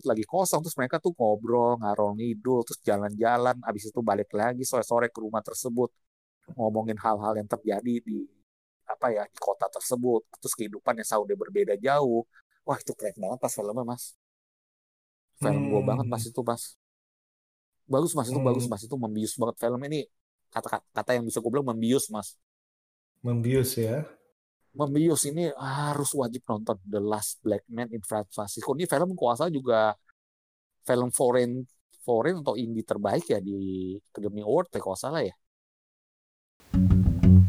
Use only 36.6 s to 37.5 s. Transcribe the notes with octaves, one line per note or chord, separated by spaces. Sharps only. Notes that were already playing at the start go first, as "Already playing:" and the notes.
F#2
F#2
E2
F#2